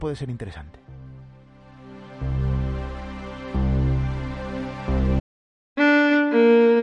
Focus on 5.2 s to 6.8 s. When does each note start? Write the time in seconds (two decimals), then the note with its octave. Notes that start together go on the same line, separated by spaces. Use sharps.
5.78 D4
6.32 A#3